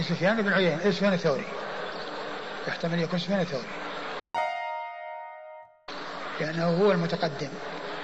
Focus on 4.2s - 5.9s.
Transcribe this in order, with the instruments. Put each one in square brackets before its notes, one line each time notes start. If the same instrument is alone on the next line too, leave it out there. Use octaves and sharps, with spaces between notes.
[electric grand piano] D#5 F5 F#5 A#5